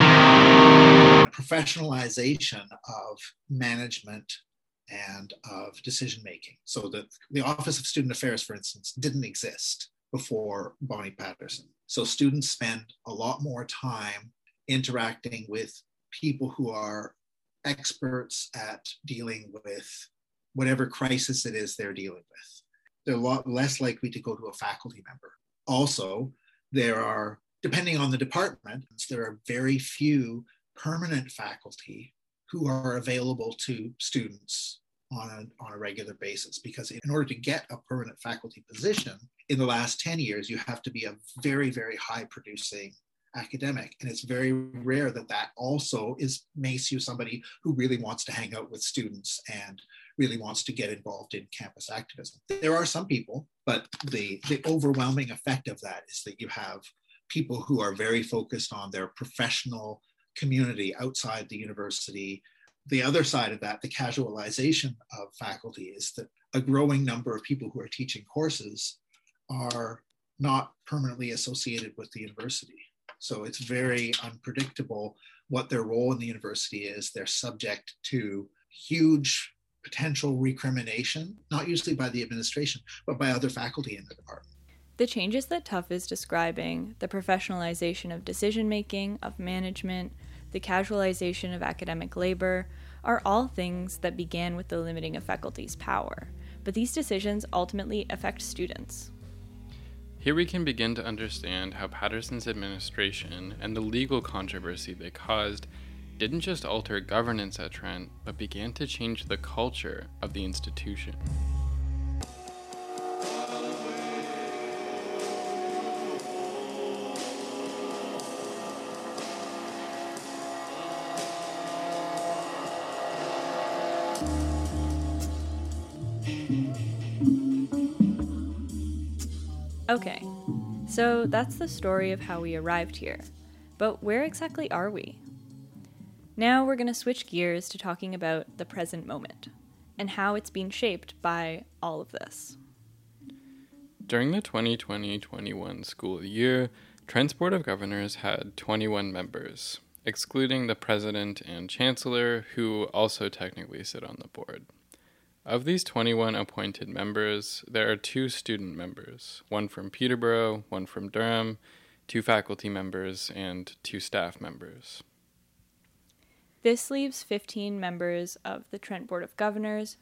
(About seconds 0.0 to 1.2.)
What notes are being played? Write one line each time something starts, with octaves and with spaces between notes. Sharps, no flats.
C3 D#3